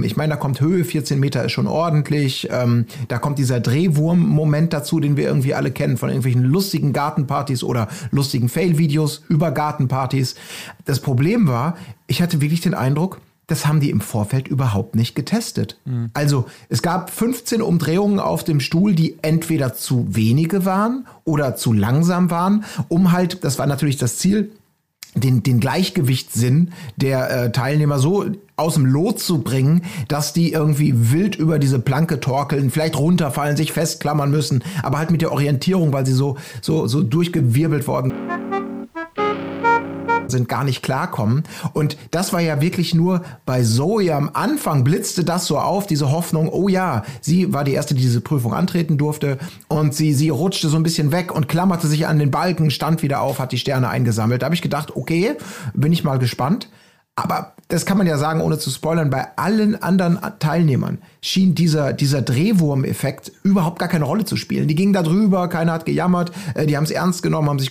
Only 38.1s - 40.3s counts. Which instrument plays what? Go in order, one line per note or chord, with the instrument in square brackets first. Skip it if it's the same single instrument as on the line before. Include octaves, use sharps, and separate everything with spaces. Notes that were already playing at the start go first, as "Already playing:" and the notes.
Already playing: [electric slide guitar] G3 A#3 C#4
[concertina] F4
G4
E4
[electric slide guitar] G2 E3 G3 C#4 [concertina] G#4
[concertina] A#4
A#4